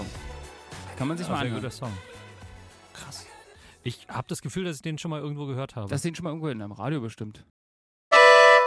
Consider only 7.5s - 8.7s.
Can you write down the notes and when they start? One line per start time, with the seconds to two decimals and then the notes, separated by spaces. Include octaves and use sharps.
8.12 B4 D5 E5